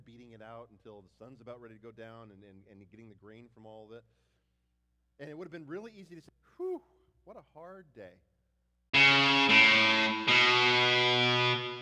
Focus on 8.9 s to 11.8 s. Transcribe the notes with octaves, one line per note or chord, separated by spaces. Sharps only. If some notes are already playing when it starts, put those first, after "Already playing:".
C#3
A2
B2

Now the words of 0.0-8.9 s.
beating it out until the sun's about ready to go down and, and, and getting the grain from all of it. And it would have been really easy to say, whew, what a hard day.